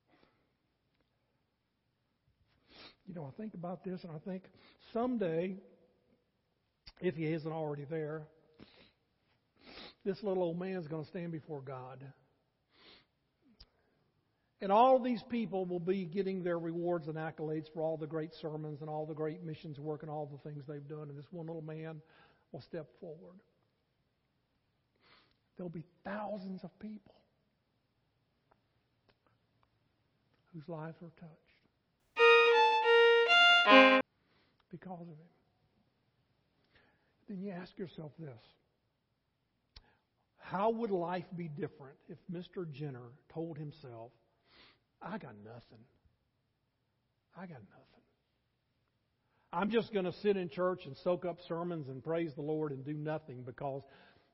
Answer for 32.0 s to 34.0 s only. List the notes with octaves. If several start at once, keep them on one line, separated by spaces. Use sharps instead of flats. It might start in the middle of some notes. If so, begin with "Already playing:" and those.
A#4 D#6
A5
A#4
F5
G#3 C4